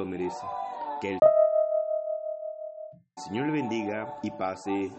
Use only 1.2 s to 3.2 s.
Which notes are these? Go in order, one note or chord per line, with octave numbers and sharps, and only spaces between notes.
D#5 E5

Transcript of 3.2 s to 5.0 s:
Señor le bendiga y pase